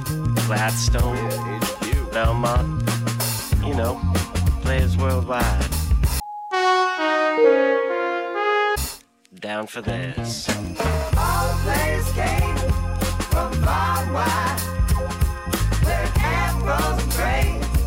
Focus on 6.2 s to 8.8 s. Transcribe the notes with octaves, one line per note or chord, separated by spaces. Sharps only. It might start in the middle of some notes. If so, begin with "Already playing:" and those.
Already playing: G#5
F#4
D#4
A#4
C#4 C5
F4
G#4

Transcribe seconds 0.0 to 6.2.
Gladstone, Belmont, you know, players worldwide,